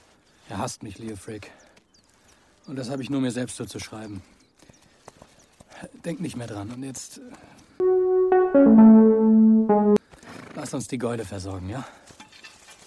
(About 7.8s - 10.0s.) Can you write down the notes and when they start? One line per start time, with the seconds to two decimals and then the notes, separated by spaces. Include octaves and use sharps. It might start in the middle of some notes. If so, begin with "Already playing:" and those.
Already playing: F#4
8.32 F#4
8.54 C#4
8.66 A3
8.78 A3
9.69 G#3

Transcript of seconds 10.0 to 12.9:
lass uns die Gäule versorgen, ja?